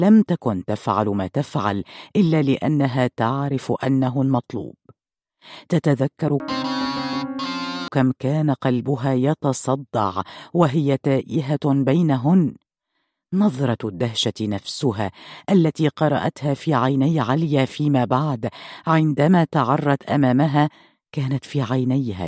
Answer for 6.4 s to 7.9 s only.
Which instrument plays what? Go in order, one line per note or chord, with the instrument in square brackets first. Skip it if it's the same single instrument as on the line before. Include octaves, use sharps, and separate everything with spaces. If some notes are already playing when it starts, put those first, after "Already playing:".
Already playing: [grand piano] C#4 D#4
[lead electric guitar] C3 [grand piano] C4
[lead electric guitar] C#3
[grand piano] C#4
C4
C#4
[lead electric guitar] D#3
F3